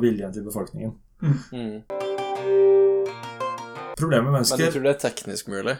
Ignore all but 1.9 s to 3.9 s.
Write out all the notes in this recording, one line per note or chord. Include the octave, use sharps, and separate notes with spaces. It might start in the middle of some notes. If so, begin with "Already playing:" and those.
Already playing: D3 G3 C4
G4
G4
C3 G3 A#3 G4
A#2 A#3 A#4
A#4
C5
A#4
D3 F3 C4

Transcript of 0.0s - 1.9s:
viljen til befolkningen. Mm.